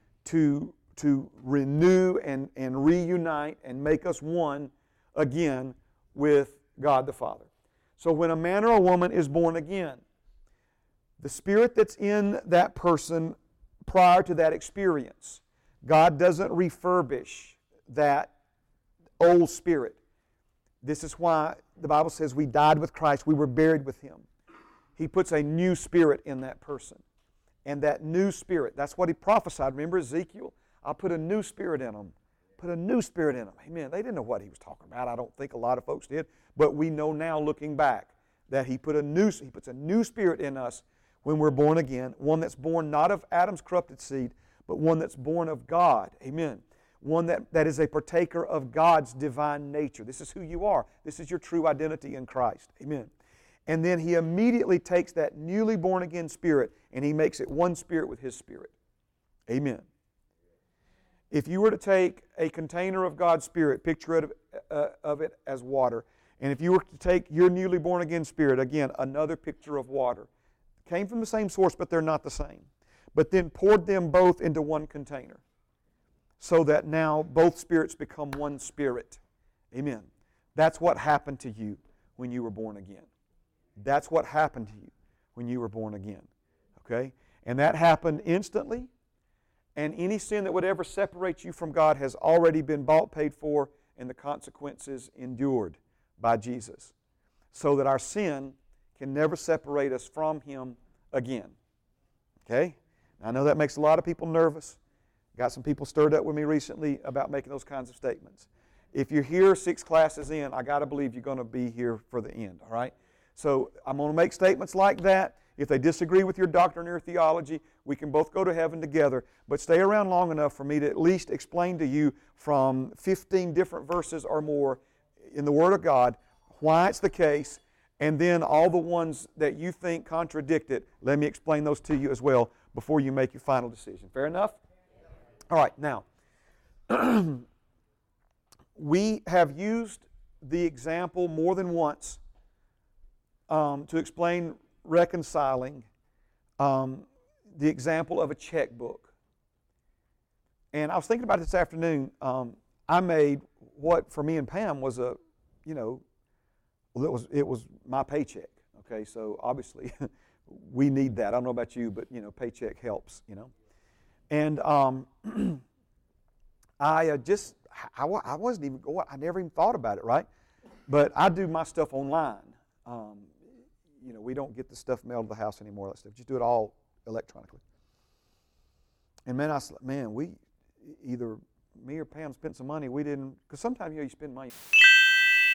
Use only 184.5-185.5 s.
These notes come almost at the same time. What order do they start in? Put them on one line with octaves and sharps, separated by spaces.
E7 F#7 G7 B6 G6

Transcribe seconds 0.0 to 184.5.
to, to renew and, and reunite and make us one again with God the Father. So when a man or a woman is born again, the spirit that's in that person prior to that experience, God doesn't refurbish that old spirit. This is why the Bible says we died with Christ, we were buried with Him. He puts a new spirit in that person. And that new spirit, that's what He prophesied. Remember Ezekiel? I'll put a new spirit in them put a new spirit in them. Amen. They didn't know what he was talking about. I don't think a lot of folks did. But we know now, looking back, that he put a new he puts a new spirit in us, when we're born again, one that's born not of Adam's corrupted seed, but one that's born of God. Amen. One that, that is a partaker of God's divine nature. This is who you are. This is your true identity in Christ. Amen. And then he immediately takes that newly born again spirit and he makes it one spirit with his spirit. Amen. If you were to take a container of God's Spirit, picture it, uh, of it as water, and if you were to take your newly born again spirit, again, another picture of water, came from the same source, but they're not the same, but then poured them both into one container so that now both spirits become one spirit. Amen. That's what happened to you when you were born again. That's what happened to you when you were born again. Okay? And that happened instantly and any sin that would ever separate you from God has already been bought, paid for, and the consequences endured by Jesus. So that our sin can never separate us from Him again. Okay? I know that makes a lot of people nervous. Got some people stirred up with me recently about making those kinds of statements. If you're here six classes in, I got to believe you're going to be here for the end, all right? So I'm going to make statements like that. If they disagree with your doctrine or your theology, we can both go to heaven together. But stay around long enough for me to at least explain to you from 15 different verses or more in the Word of God why it's the case, and then all the ones that you think contradict it, let me explain those to you as well before you make your final decision. Fair enough? All right, now, we have used the example more than once um, to explain reconciling um, the example of a checkbook. And I was thinking about this afternoon. Um, I made what for me and Pam was a, you know, it was it was my paycheck. Okay, so obviously we need that. I don't know about you, but you know, paycheck helps. You know, and um, I uh, just I, I wasn't even I never even thought about it, right? But I do my stuff online. Um, you know, we don't get the stuff mailed to the house anymore. That stuff, just do it all electronically. And man, I said, man, we either me or Pam spent some money we didn't, because sometimes you know you spend money